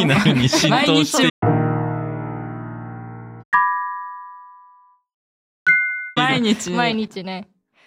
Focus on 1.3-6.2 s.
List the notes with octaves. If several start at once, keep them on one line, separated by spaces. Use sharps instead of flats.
A#1 D#3
B5 D6 G#6 A#6
F#6 C7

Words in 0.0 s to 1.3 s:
毎日透している。